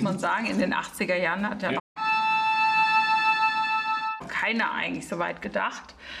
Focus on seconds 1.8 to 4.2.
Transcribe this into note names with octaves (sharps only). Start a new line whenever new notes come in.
A5 E6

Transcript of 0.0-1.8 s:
man sagen. In den 80er Jahren hat ja, ja.